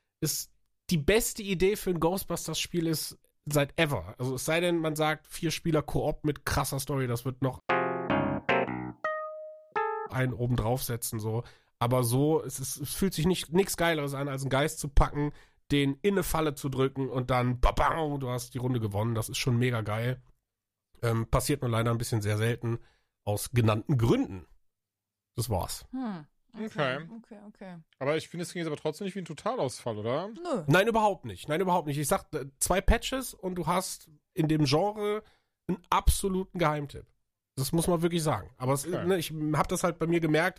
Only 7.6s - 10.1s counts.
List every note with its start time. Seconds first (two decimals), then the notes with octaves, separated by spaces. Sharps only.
7.69 C3 F3 F4 F#4 G#4
8.10 G1 C#2 C#4 D#4
8.49 C3 F#3 A#3 C4 A4 C5
8.68 B1
9.04 D#5
9.76 G#4 A4